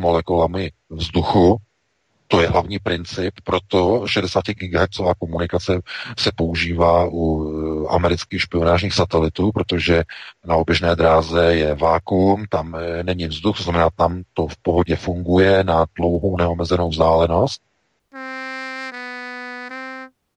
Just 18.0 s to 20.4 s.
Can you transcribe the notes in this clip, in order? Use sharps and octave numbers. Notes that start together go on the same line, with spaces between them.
C4
B3
C4